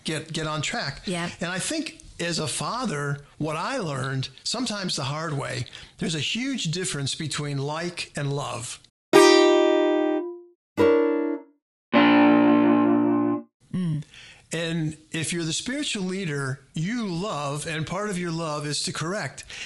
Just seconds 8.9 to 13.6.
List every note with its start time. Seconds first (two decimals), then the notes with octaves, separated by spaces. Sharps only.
9.13 D#4 F4 G4
10.77 D4 E4 A#4 B4 C#5
11.94 A#2 D4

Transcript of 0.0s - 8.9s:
Get get on track. Yeah. And I think as a father, what I learned sometimes the hard way, there's a huge difference between like and love.